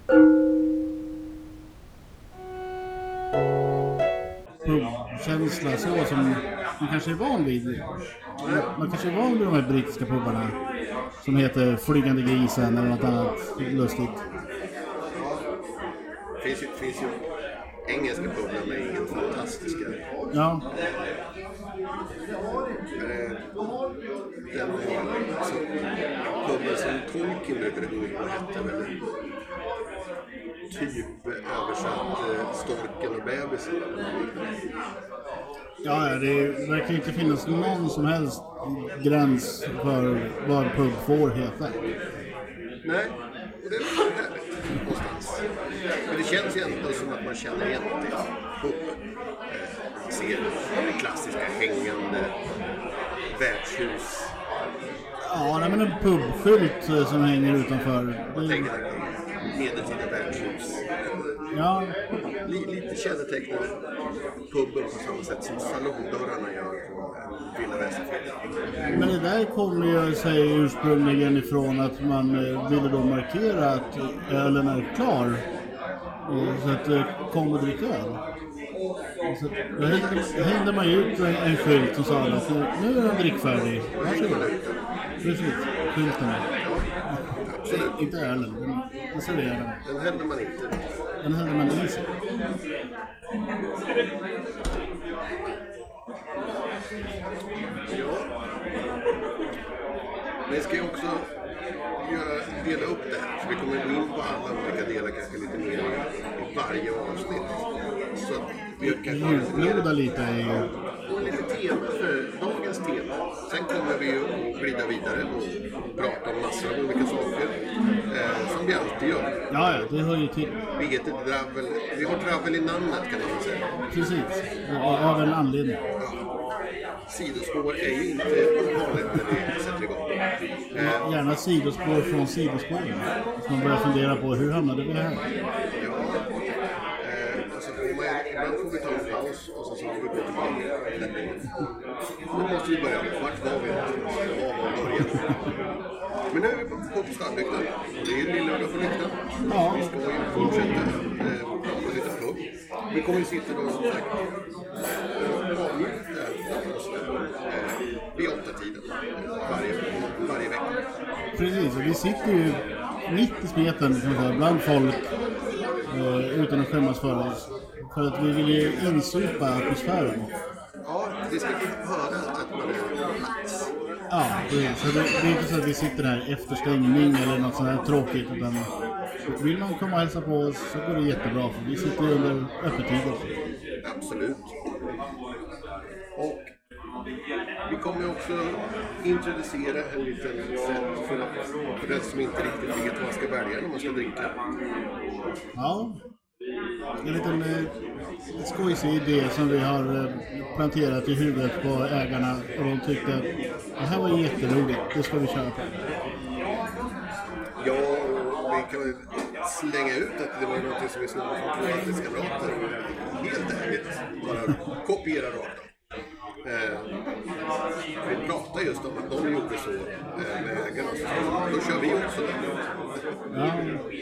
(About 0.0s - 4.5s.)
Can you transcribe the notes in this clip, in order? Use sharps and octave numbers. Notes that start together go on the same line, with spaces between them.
D#4 B4 C5
F#4
C#3 A4 B4 E5
C#5 E5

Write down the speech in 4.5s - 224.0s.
pubkänsla så som man kanske är van vid. Man- kanske är van vid de här brittiska pubarna. Som heter Flygande Grisen eller något annat lustigt. Det finns ju, finns ju engelska pubbar med helt fantastiska. Ja, Eh, den alltså, pubben som Tolkien brukade gå in på hette väl typ översatt eh, Storken och bebisen. ja det verkar inte finnas någon som helst gräns för vad en pub får heta. Nej, och det är härligt någonstans. Men det känns ju ändå som att man känner igen. Pubben. Eh, Man ser det klassiska hängande värdshus. Ja, nej, men en pubskylt som hänger utanför. Man tänker medeltida värdshus. ja, Li- Lite kännetecknar puben på samma sätt som salongdörrarna gör på Villa Västerfjäll. men det där kommer ju sig ursprungligen ifrån att man eh, ville då markera att ölen är klar. Eh, Så att eh, kom och drick öl. Så då hängde, man ju ut en, skylt och sa att nu, nu är den drickfärdig. Varsågod. Precis, skylten. Absolut. Inte ölen, den, serverar den. Den hällde man inte. Den hällde man i sig. Ja. Vi ska ju också göra dela upp det här. Så vi kommer in på alla olika delar kanske lite mer i varje avsnitt. Så att vi kanske mer Djuploda lite i... och lite tema för dagens tema. Sen kommer vi ju att glida vidare och prata om massor av olika saker. Eh, som vi alltid gör. Ja, ja, det hör ju till. Vi heter Dravel. Vi har Dravel i namnet kan man säga. Precis. Av en anledning. Sidospår är ju inte ovanligt när vi sätter igång. Eh, Gärna sidospår från sidospåren. Så man börjar fundera på hur hamnade vi här? ja, eh, och så får man, ibland får vi ta en paus och så, så får vi gå tillbaka. Nu måste vi börja. Vart var vi någonstans? Var var början? Är Stallnyktan. Det är lillördag på nyktan. Ja. Vi ska ju fortsätta eh, lite pub. Vi kommer ju sitta då som sagt och avnjuta eh, vid åtta tiden varje, varje vecka. Precis, och vi sitter ju mitt i smeten bland folk eh, utan att skämmas för oss. För att vi vill ju insupa atmosfären. Ja, precis. Så det, det är inte så att vi sitter här efter stängning eller något sånt här tråkigt. Utan vill man komma och hälsa på oss så går det jättebra. För vi sitter ju under öppettider. Absolut. Och vi kommer också introducera en liten sätt för, för den som inte riktigt vet vad man ska välja när man ska dricka. Ja. En liten eh, skojsig idé som vi har eh, planterat i huvudet på ägarna. Och de tyckte att det här var jätteroligt. Det ska vi köra på. Ja, vi kan väl slänga ut att det var något som vi snodde från två arbetskamrater. Helt ärligt. Bara kopiera rakt av. Eh, vi pratade just om att de gjorde så eh, med ägarna. Då kör vi också det. Ja.